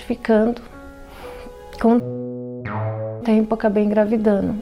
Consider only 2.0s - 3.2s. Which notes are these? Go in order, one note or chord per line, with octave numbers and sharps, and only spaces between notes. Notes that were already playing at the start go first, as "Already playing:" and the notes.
Already playing: B2
G#2
A2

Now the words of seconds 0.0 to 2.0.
ficando. Com o